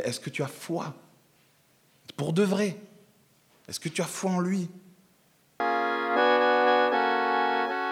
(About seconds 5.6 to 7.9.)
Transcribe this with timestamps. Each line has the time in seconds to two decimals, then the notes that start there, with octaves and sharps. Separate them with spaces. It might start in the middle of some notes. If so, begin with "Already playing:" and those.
Already playing: A#3 C#4 F4 G#4 G#5
6.15 B3 D4 F#4 G#5
6.40 G#5
6.66 G#5
6.91 A#3 C#4 F#4 A4 G#5
7.68 C#4 F#4 A4